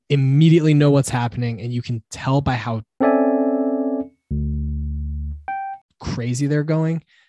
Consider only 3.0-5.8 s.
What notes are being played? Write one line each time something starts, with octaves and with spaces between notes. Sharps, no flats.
C4 C#4 A4 D5 E5 G#5
D2
G5